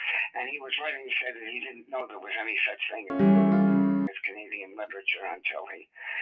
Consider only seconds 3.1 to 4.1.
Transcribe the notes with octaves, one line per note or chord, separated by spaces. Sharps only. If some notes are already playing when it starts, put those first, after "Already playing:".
Already playing: A3 C#4 F4
E3 G3 G4
A3
F4
C#3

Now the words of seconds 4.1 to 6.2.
as Canadian literature until he